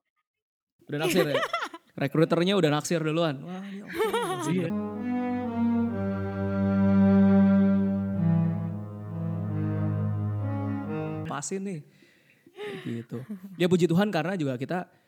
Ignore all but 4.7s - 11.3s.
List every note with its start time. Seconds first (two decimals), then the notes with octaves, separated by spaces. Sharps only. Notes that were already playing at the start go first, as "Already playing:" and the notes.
Already playing: G2 G#3
4.99 B3
5.45 A#3
5.89 G3
8.16 G#2 E3
9.05 E3
9.51 D#3
10.41 C#4
10.87 D#3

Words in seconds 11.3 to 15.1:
lepasin nih. Gitu. Ya puji Tuhan karena juga kita